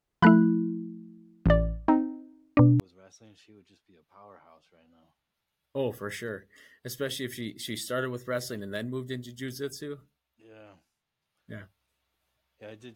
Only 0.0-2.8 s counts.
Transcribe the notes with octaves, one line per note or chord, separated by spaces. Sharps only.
F3 A3 E4 B5 F#6
A1 D5
C4 D#4
B2 D4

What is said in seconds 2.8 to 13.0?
with wrestling, she would just be a powerhouse right now. Oh, for sure. Especially if she she started with wrestling and then moved into jujitsu. Yeah. Yeah. Yeah, I did